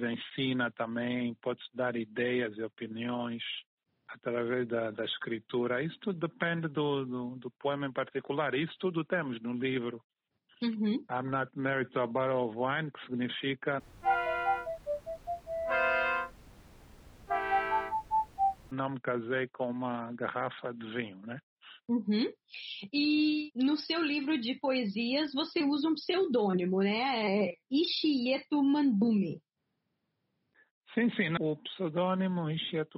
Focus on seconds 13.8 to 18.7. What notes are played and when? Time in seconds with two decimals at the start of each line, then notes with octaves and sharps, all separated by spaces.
14.04 F4 B4 F5 G5
14.25 E5
14.45 G5
14.65 E5
14.86 D5
15.06 E5
15.27 F5
15.47 E5
15.67 B3 F4 C5 F5
17.29 A3 E4 G4 F5
17.50 G5
17.70 A5
17.90 A5
18.11 A5
18.38 G5